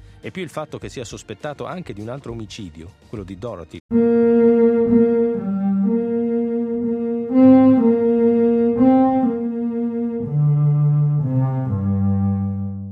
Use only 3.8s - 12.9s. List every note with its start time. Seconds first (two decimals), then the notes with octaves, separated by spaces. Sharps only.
3.92 A#3
4.89 A#3
5.38 G3
5.87 A#3
6.84 A#3
7.32 C4
7.82 A#3
8.79 C4
9.27 A#3
10.24 D3
11.22 C3
11.70 G2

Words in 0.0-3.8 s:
e più il fatto che sia sospettato anche di un altro omicidio, quello di Dorothy,